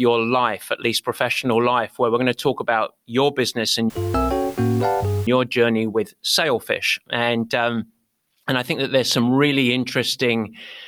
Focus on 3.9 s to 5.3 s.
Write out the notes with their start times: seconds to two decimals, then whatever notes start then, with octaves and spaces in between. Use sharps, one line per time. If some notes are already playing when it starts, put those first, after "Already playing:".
3.96 G2 F4 A4
4.14 B1 C4 A#4 E5 G#5 E6
4.31 C#4 F#4 A4 C#5 G5
4.58 A2 A#3 C#4 F#4
4.80 G4 B4 D5 F5 F#5 A5
5.03 G2 G#4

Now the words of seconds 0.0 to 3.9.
your life, at least professional life, where we're going to talk about your business and